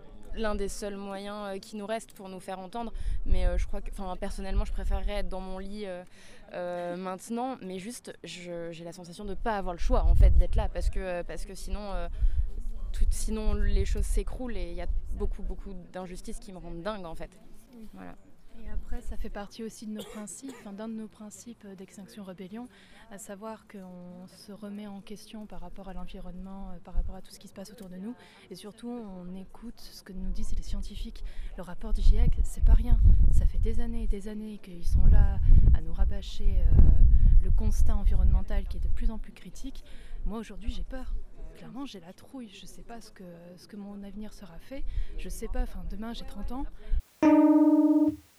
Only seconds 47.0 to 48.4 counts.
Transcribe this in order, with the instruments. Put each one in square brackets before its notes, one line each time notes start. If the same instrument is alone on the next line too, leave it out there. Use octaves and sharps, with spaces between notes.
[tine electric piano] D4 D#4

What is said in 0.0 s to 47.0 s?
des seuls moyens euh, qui nous reste pour nous faire entendre. Mais euh, je crois que, enfin, personnellement, je préférerais être dans mon lit maintenant. Mais juste, j'ai la sensation de ne pas avoir le choix en fait d'être là parce que, parce que sinon, tout, sinon les choses s'écroulent et il y a beaucoup, beaucoup d'injustices qui me rendent dingue en fait. Voilà. Et après, ça fait partie aussi de nos principes, d'un de nos principes d'extinction rébellion, à savoir qu'on se remet en question par rapport à l'environnement, euh, par rapport à tout ce qui se passe autour de nous, et surtout on écoute ce que nous disent les scientifiques. Le rapport du GIEC, c'est pas rien. Ça fait des années et des années qu'ils sont là à nous rabâcher. Euh, le constat environnemental qui est de plus en plus critique, moi aujourd'hui j'ai peur. Clairement, j'ai la trouille. Je ne sais pas ce que, ce que mon avenir sera fait. Je ne sais pas, enfin, demain j'ai 30 ans.